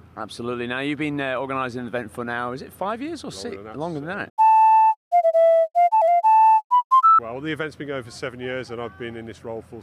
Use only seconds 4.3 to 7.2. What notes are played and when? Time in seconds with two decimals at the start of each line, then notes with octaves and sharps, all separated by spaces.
4.39 A5
5.12 F5
5.23 E5
5.34 E5
5.75 F5
5.92 A5
6.02 E5
6.08 F5
6.23 A5
6.71 B5
6.92 C6
7.03 E6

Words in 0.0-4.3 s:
Absolutely. Now you've been uh, organising an event for now. Is it five years or Longer six? Than Longer than that.